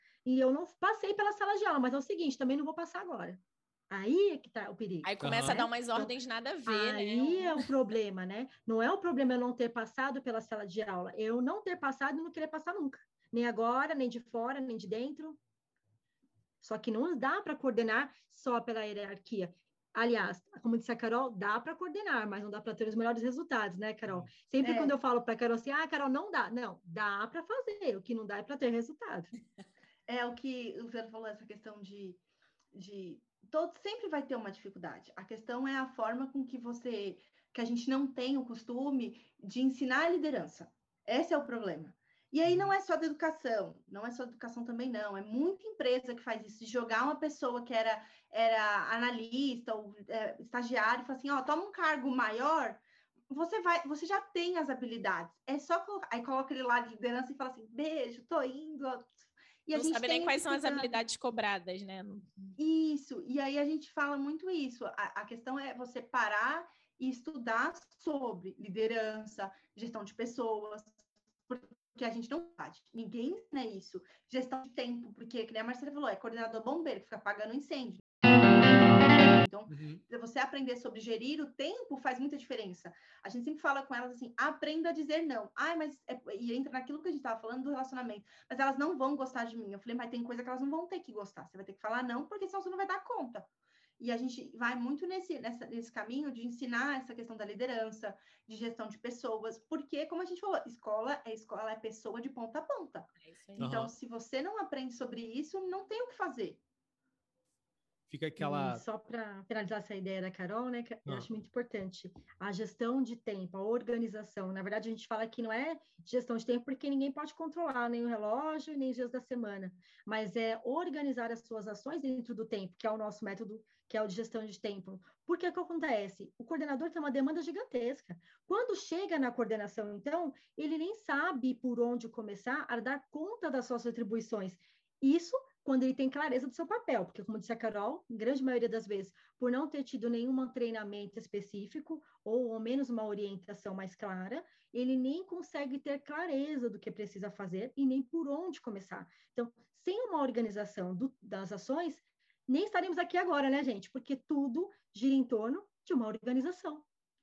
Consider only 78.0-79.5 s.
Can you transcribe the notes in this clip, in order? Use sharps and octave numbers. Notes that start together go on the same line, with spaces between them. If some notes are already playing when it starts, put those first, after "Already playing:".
A#2 B3
G3
G3 C4
A#2
A#2 C#4
D4
G3 C#4